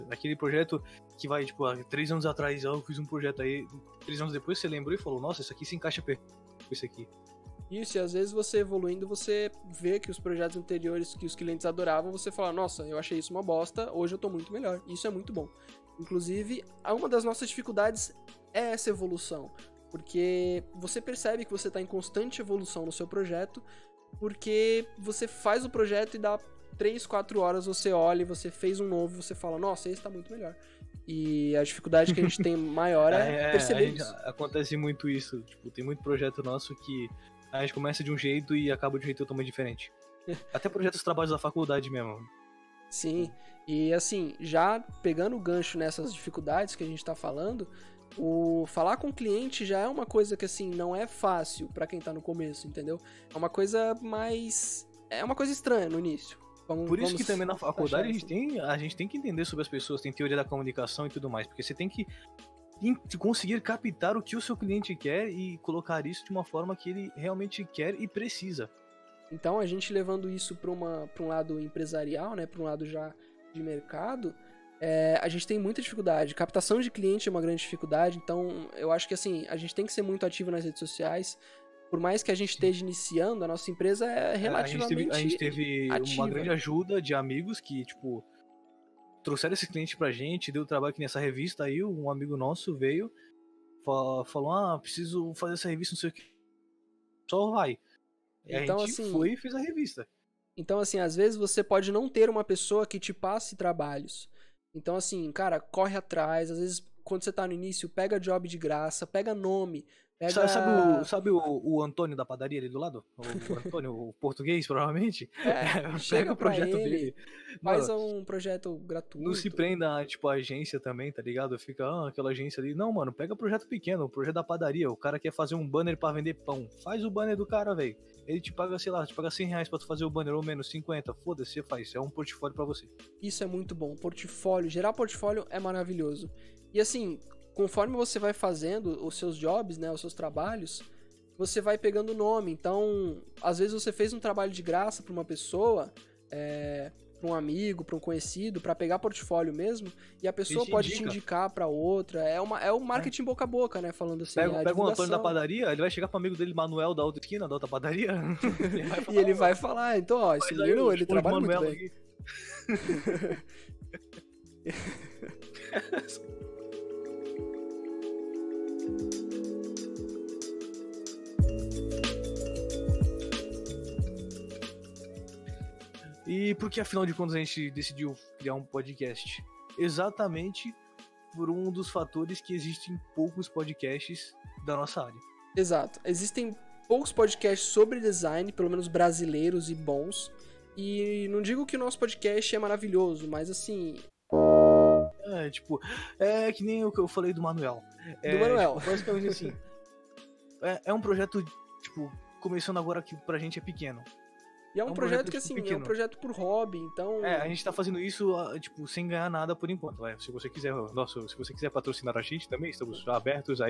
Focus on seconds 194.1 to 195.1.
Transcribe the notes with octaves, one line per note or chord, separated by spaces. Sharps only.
D#2 D#5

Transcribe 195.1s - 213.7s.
É, tipo, é que nem o que eu falei do Manuel. Do é, Manuel. Tipo, basicamente assim. é, é um projeto, tipo, começando agora que pra gente é pequeno. E é um, é um projeto, projeto, que, assim, pequeno. é um projeto por hobby, então... É, a gente tá fazendo isso, ah, tipo, sem ganhar nada por enquanto. É, se você quiser, nossa, se você quiser patrocinar a gente também, estamos abertos a